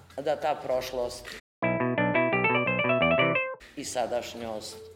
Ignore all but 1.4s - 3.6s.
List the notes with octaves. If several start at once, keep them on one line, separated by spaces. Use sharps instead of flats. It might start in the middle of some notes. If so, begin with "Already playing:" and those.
B1 E4
B2
B1 D4
B2 E4
B1 G4
A4
B2
D5
B1 C5
D5
B2
E5
E2 D5
E5
C3 E3 D5
C5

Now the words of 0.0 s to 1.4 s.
da ta prošlost